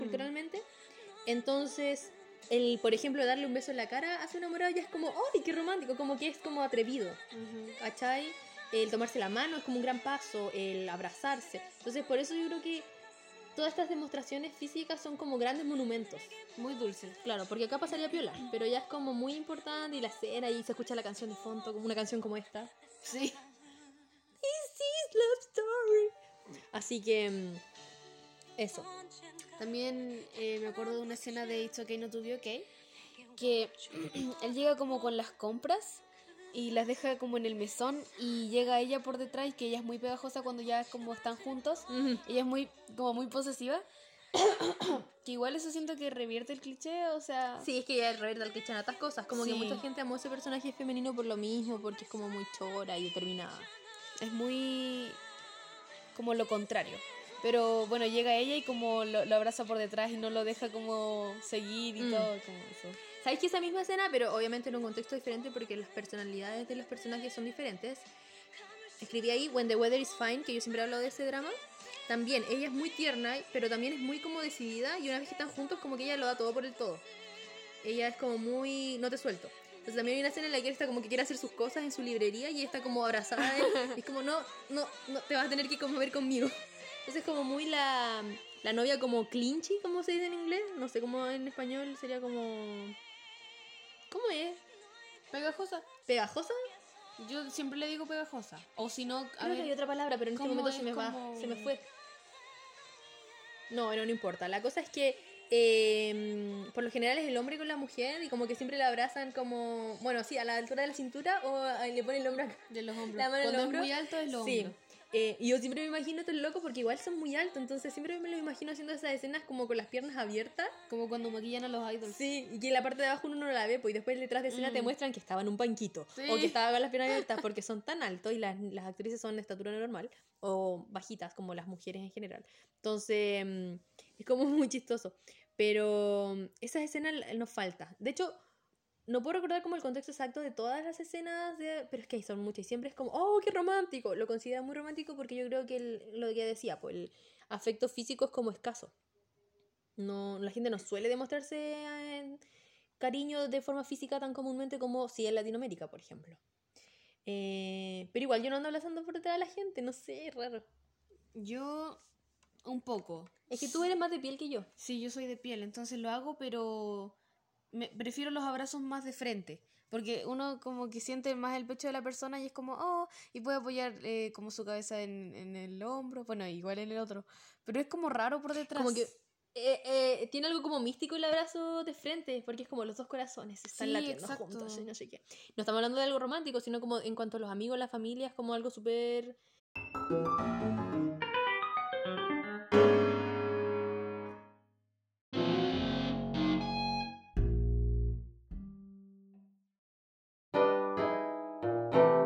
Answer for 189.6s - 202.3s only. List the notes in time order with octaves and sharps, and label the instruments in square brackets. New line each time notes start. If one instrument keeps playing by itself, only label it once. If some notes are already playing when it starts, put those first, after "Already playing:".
[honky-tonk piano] E7
E6
E3
D6
A#1
A2
F#2
D#3
[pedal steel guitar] A#4
B4
G4
D#6
F#5
C5
F#3
G4
D4
G#3
[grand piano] G#2 G#3 A3 B3 C#4 D4
[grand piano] A#2 E3 F3 [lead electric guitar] C4 D4
[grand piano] F4 F#4
F#1
[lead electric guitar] F#3 D#4
G#5
[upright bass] A#1
G3
[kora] G3 D4 B4 D#5
D#4 E4 G#4
A#2
C3 E3 A3 G4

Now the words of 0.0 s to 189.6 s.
Culturalmente. Entonces, el, por ejemplo, darle un beso en la cara hace enamorado ya es como, ¡ay, qué romántico! Como que es como atrevido. ¿cachai? El tomarse la mano es como un gran paso, el abrazarse. Entonces, por eso yo creo que todas estas demostraciones físicas son como grandes monumentos. Muy dulce. Claro, porque acá pasaría piola, pero ya es como muy importante y la escena y se escucha la canción de fondo, como una canción como esta. Sí. This is love story. Así que mm, eso. También eh, me acuerdo de una escena de It's Okay Not To Be Okay que él llega como con las compras y las deja como en el mesón y llega ella por detrás que ella es muy pegajosa cuando ya como están juntos. Ella es muy como muy posesiva. que igual eso siento que revierte el cliché, o sea, Sí, es que ya reverta el cliché en otras cosas. Como que mucha gente amó ese personaje femenino por lo mismo, porque es como muy chora y determinada. es muy como lo contrario. Pero bueno, llega ella y como lo, lo abraza por detrás y no lo deja como seguir y Mm. todo, como eso. ¿Sabéis que esa misma escena, pero obviamente en un contexto diferente porque las personalidades de los personajes son diferentes? Escribí ahí When the Weather is Fine, que yo siempre hablo de ese drama. También, ella es muy tierna, pero también es muy como decidida y una vez que están juntos como que ella lo da todo por el todo. Ella es como muy... no te suelto. Entonces también hay una escena en la que él está como que quiere hacer sus cosas en su librería y ella está como abrazada de él. Y es como, no, no, no, te vas a tener que conmover conmigo. Entonces como muy la, la novia como clinchy, como se dice en inglés. No sé cómo en español sería como... ¿Cómo es? Pegajosa. ¿Pegajosa? Yo siempre le digo pegajosa. O si no, a Creo que hay ver, otra palabra, pero en este ¿cómo momento es se me va, se me fue. No, no, no importa. La cosa es que eh, por lo general es el hombre con la mujer y como que siempre la abrazan como, bueno, sí, a la altura de la cintura o le ponen el hombro acá. de los hombros. La mano en el Cuando hombro. es muy alto es los Sí. Eh, y yo siempre me imagino estos locos porque igual son muy altos, entonces siempre me lo imagino haciendo esas escenas como con las piernas abiertas. Como cuando maquillan a los idols. Sí, y que la parte de abajo uno no la ve, pues y después detrás de escena te Mm. muestran que estaba en un banquito Sí. o que estaba con las piernas abiertas porque son tan altos y las, las actrices son de estatura normal o bajitas como las mujeres en general. Entonces, mm, es como muy chistoso. Pero mm, esas escenas nos falta. De hecho, no puedo recordar como el contexto exacto de todas las escenas, de, pero es que son muchas y siempre es como, oh, qué romántico. Lo considera muy romántico porque yo creo que el- lo que decía, pues el afecto físico es como escaso. No, la gente no suele demostrarse eh, cariño de forma física tan comúnmente como si en Latinoamérica, por ejemplo. Eh, pero igual yo no ando abrazando por detrás de la gente, no sé, es raro. Yo, un poco. Es que tú eres más de piel que yo. Sí, yo soy de piel, entonces lo hago, pero me, prefiero los abrazos más de frente. Porque uno como que siente más el pecho de la persona y es como, oh, y puede apoyar eh, como su cabeza en, en el hombro, bueno, igual en el otro. Pero es como raro por detrás. Como que eh, eh, tiene algo como místico el abrazo de frente, porque es como los dos corazones están Sí, latiendo exacto. juntos y no sé qué. No estamos hablando de algo romántico, sino como en cuanto a los amigos, la familia, es como algo súper